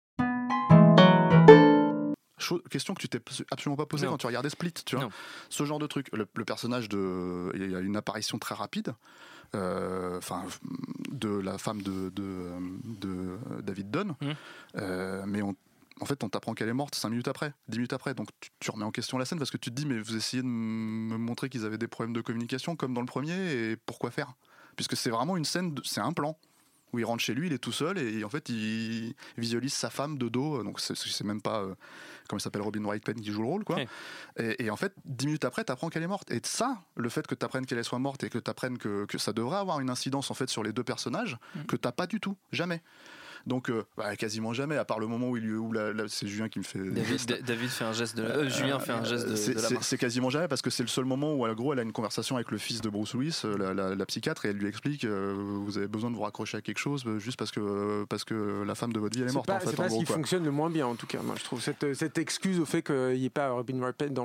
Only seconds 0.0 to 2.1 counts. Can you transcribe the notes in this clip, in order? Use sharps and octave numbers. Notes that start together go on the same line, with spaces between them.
B3
G#5 C6 B6
E3 G#3 A3
F#3
E3 A#4 B4
D4 A4 A#4 C5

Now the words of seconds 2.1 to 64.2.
Chose- question que tu t'es absolument pas posée Non. quand tu regardais Split, tu vois. Non. Ce genre de truc. Le, le personnage de, il y a une apparition très rapide, euh, enfin de la femme de, de, de David Dunn, Mm. Euh, mais on en fait, on t'apprend qu'elle est morte 5 minutes après, 10 minutes après. Donc, tu, tu remets en question la scène parce que tu te dis, mais vous essayez de me montrer qu'ils avaient des problèmes de communication comme dans le premier, et pourquoi faire? Puisque c'est vraiment une scène, c'est un plan où il rentre chez lui, il est tout seul, et en fait, il visualise sa femme de dos. Donc, c'est- même pas, euh, comment il s'appelle, Robin Wright Penn qui joue le rôle, quoi. Ouais. Et, et en fait, 10 minutes après, t'apprends qu'elle est morte. Et ça, le fait que t'apprennes qu'elle soit morte et que t'apprennes que, que ça devrait avoir une incidence en fait sur les deux personnages, que t'as pas du tout, jamais. Donc, euh, bah, quasiment jamais, à part le moment où, il, où la- la- c'est Julien qui me fait. David, fait un geste de. euh, Julien fait un geste de, C'est- de la c'est- main. C'est quasiment jamais parce que c'est le seul moment où, en gros, elle a une conversation avec le fils de Bruce Willis, euh, la, la- la psychiatre, et elle lui explique euh, vous avez besoin de vous raccrocher à quelque chose euh, juste parce que, euh, parce que la femme de votre vie elle est C'est morte. pas, en fait, c'est en pas ce gros, qui quoi. fonctionne le moins bien en tout cas. Moi, je trouve cette, cette excuse au fait qu'il n'y ait pas Robin Wright dans